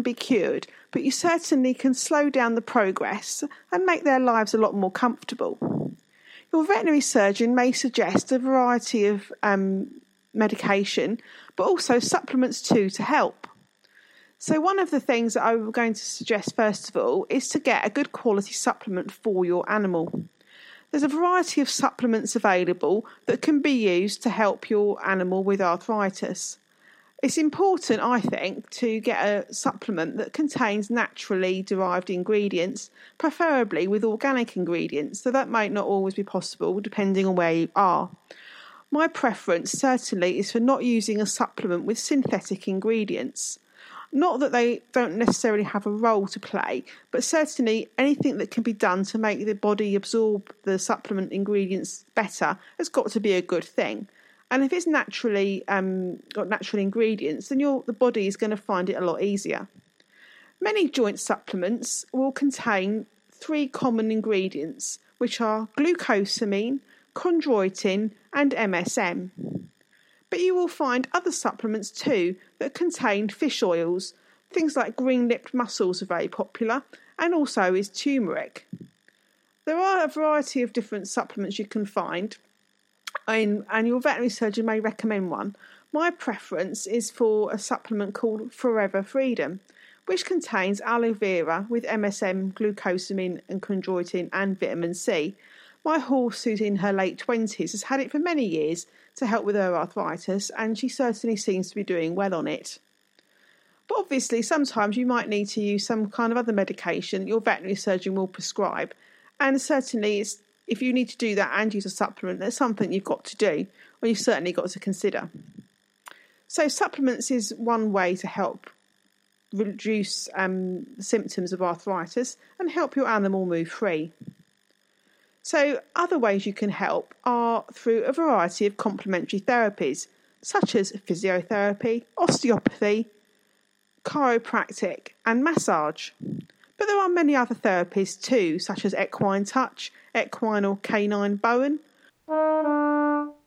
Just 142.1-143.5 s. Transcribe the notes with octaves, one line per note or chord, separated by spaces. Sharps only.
D#4
D4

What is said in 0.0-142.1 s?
be cured, but you certainly can slow down the progress and make their lives a lot more comfortable. Your veterinary surgeon may suggest a variety of um, medication, but also supplements too to help. So, one of the things that I'm going to suggest first of all is to get a good quality supplement for your animal. There's a variety of supplements available that can be used to help your animal with arthritis. It's important, I think, to get a supplement that contains naturally derived ingredients, preferably with organic ingredients, so that might not always be possible depending on where you are. My preference certainly is for not using a supplement with synthetic ingredients. Not that they don't necessarily have a role to play, but certainly anything that can be done to make the body absorb the supplement ingredients better has got to be a good thing. And if it's naturally um, got natural ingredients, then your the body is going to find it a lot easier. Many joint supplements will contain three common ingredients, which are glucosamine, chondroitin, and MSM. But you will find other supplements too that contain fish oils. Things like green lipped mussels are very popular, and also is turmeric. There are a variety of different supplements you can find, and, and your veterinary surgeon may recommend one. My preference is for a supplement called Forever Freedom, which contains aloe vera with MSM, glucosamine, and chondroitin, and vitamin C. My horse, who's in her late 20s, has had it for many years to help with her arthritis, and she certainly seems to be doing well on it. But obviously, sometimes you might need to use some kind of other medication your veterinary surgeon will prescribe, and certainly, if you need to do that and use a supplement, that's something you've got to do, or you've certainly got to consider. So, supplements is one way to help reduce um, symptoms of arthritis and help your animal move free. So, other ways you can help are through a variety of complementary therapies, such as physiotherapy, osteopathy, chiropractic, and massage. But there are many other therapies too, such as equine touch, equine or canine Bowen,